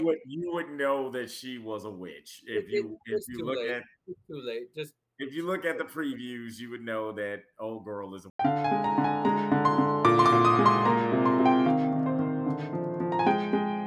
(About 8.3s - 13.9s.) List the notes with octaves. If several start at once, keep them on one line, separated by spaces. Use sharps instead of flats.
G5
D3 F5
G#5
G#3
A#5
D3
G#5
G#3 A#5
D3
C6
D3
A#2 D6
C6
D6
A#2
D#6
G#3
C6
A#3 A#5
C3
C6
C3
G5
D#3 F5
D#3
C5
D#3
D3
F3
F3
A#5
G#5
G#3 G5
G#3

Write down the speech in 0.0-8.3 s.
you would you would know that she was a witch if you if it's you look late. at It's too late. Just if you look at the previews you would know that old girl is a